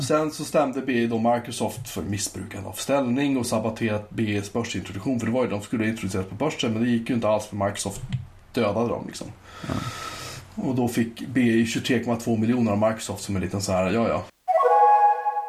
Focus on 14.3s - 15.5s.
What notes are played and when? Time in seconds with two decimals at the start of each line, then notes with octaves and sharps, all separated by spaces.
14.48 F#5
14.53 E5
14.59 C#6
14.64 B4
14.69 G#5